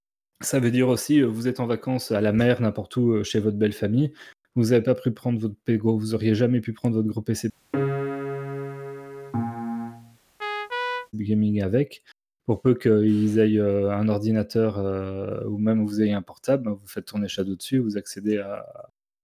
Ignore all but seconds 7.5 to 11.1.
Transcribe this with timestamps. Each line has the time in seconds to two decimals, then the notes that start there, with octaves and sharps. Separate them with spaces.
7.74 C#3
9.34 A#2
10.41 G#4
10.71 B4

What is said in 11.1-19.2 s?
gaming avec. Pour peu qu'ils aient un ordinateur ou même vous ayez un portable, ben, vous faites tourner Shadow dessus, vous accédez à,